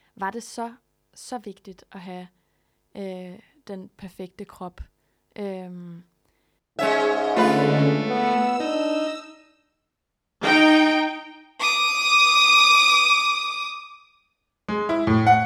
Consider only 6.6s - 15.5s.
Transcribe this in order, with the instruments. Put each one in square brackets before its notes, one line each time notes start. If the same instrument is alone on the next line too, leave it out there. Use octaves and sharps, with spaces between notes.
[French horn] G#2 [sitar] G#3 C#4 E5
[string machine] D3 G#3 C#4 [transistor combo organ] A3 [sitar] F4 B4
[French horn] B3 [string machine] E6
[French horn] D4 [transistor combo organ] D#4
[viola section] D#4 G5
[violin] D6 D#6
[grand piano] G#3
E4
A2
F#5